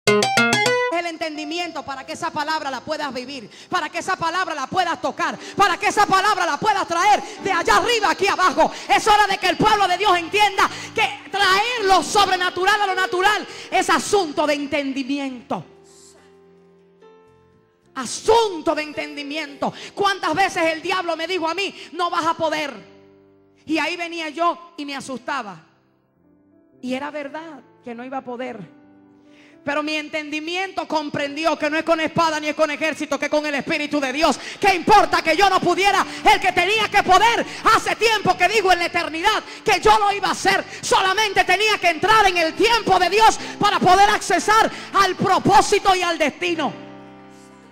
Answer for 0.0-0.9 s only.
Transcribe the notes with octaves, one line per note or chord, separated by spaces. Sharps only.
G#3
G5
A#3
G#4
B4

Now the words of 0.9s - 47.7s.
es el entendimiento para que esa palabra la puedas vivir, para que esa palabra la puedas tocar, para que esa palabra la puedas traer de allá arriba aquí abajo. Es hora de que el pueblo de Dios entienda que traer lo sobrenatural a lo natural es asunto de entendimiento asunto de entendimiento. ¿Cuántas veces el diablo me dijo a mí, no vas a poder? Y ahí venía yo y me asustaba. Y era verdad que no iba a poder. Pero mi entendimiento comprendió que no es con espada ni es con ejército, que con el Espíritu de Dios. ¿Qué importa que yo no pudiera? El que tenía que poder hace tiempo que digo en la eternidad que yo lo iba a hacer. Solamente tenía que entrar en el tiempo de Dios para poder accesar al propósito y al destino.